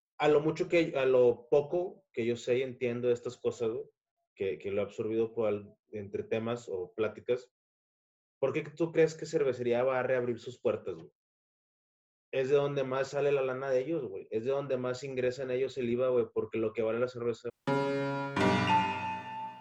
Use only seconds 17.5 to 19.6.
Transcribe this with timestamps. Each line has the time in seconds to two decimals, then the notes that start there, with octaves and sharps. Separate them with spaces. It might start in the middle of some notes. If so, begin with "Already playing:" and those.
17.67 C#3
18.36 B1 G2
18.67 A5 D#7 F7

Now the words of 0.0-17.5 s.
a lo mucho que, a lo poco que yo sé y entiendo de estas cosas, güey, que, que, lo he absorbido por, entre temas o pláticas, ¿por qué tú crees que cervecería va a reabrir sus puertas, güey? Es de donde más sale la lana de ellos, güey. Es de donde más ingresan ellos el IVA, güey, porque lo que vale la cerveza,